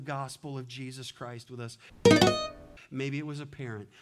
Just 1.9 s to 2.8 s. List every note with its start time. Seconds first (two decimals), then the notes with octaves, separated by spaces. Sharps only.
2.05 A#4
2.11 D#4
2.16 D5
2.21 F#4
2.27 D#5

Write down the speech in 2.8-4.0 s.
Maybe it was a parent.